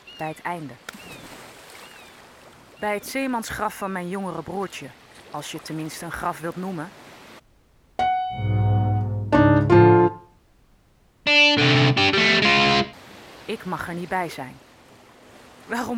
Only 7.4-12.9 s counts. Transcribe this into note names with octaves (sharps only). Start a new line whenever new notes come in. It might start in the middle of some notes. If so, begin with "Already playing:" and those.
F#5
B1 G#2
C#2 G#2 C#3 D4 D#4
A2 D3 F3 F4
D4
C2 D3
D4 G4
G3 A3
G#3 F4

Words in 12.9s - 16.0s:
Ik mag er niet bij zijn. Waarom